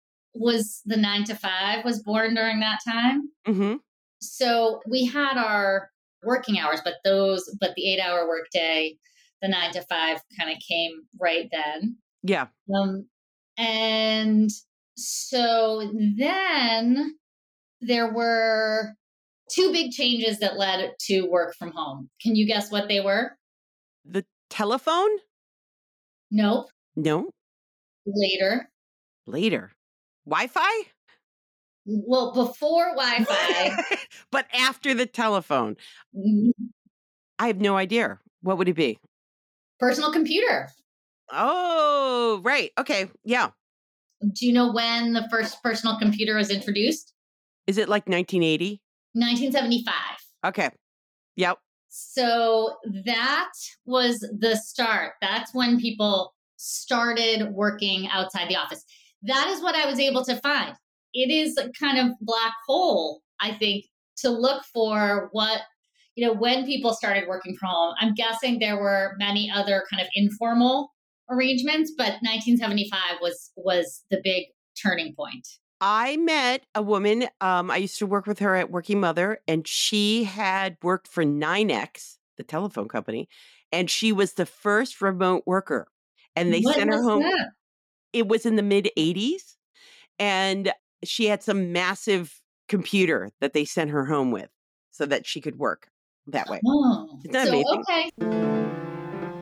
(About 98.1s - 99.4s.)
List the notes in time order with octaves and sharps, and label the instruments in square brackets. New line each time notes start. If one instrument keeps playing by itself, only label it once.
[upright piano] F3 [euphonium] A3
[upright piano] E3
D3
E3
G3
F3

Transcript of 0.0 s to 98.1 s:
was the nine to five was born during that time. Mm-hmm. So we had our working hours, but those, but the eight hour workday, the nine to five kind of came right then. Yeah. Um, and so then there were two big changes that led to work from home. Can you guess what they were? The telephone? Nope. No. Later. Later. Wi Fi? Well, before Wi Fi. but after the telephone. Mm-hmm. I have no idea. What would it be? Personal computer. Oh, right. Okay. Yeah. Do you know when the first personal computer was introduced? Is it like 1980? 1975. Okay. Yep. So that was the start. That's when people started working outside the office. That is what I was able to find. It is a kind of black hole, I think, to look for what, you know, when people started working from home. I'm guessing there were many other kind of informal arrangements, but 1975 was was the big turning point. I met a woman. Um, I used to work with her at Working Mother, and she had worked for NYNEX, the telephone company, and she was the first remote worker. And they what sent her home. That? It was in the mid 80s. And she had some massive computer that they sent her home with so that she could work that way. Oh, so, amazing? okay.